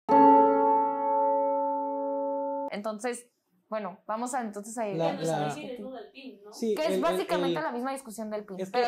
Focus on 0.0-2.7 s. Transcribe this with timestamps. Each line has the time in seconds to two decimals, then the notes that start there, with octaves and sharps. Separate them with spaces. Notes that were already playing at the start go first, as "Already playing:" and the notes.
0.09 C#4 A4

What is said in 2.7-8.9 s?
Entonces, Bueno, vamos a entonces a ir. La- la- ¿no? Sí, que es el- el- básicamente el- la misma discusión del PIN, es que, pero